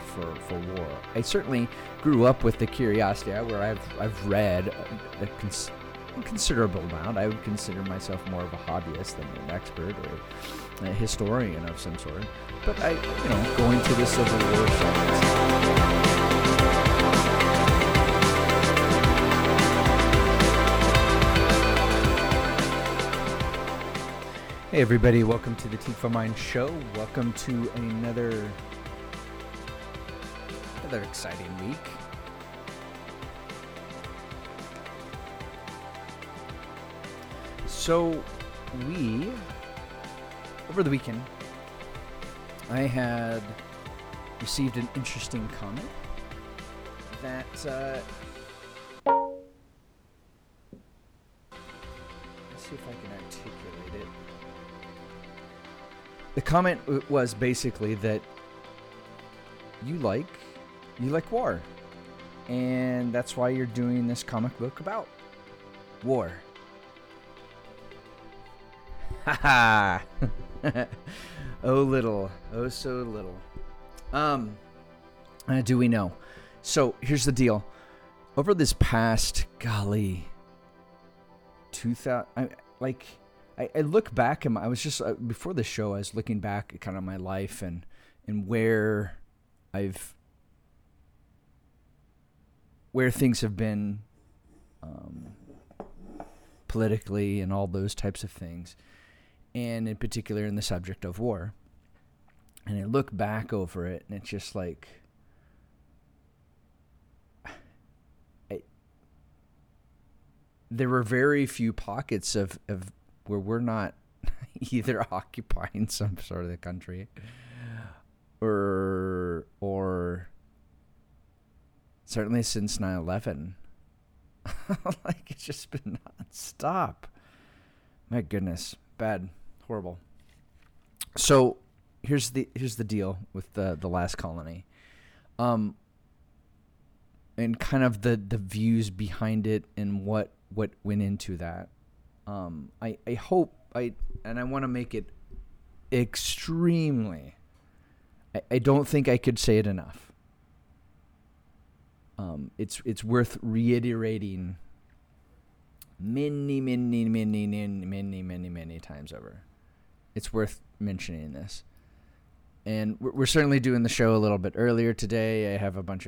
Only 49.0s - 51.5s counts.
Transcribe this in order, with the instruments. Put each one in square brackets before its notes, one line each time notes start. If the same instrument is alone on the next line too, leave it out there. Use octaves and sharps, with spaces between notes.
[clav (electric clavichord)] C#4 A#4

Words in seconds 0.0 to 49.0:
for, for war. I certainly grew up with the curiosity where I've, I've read uh, a, cons- a considerable amount. I would consider myself more of a hobbyist than an expert or a historian of some sort. But I, you know, going to the Civil War Hey everybody, welcome to the Tikva Mind Show. Welcome to another another exciting week. So we over the weekend I had received an interesting comment that uh,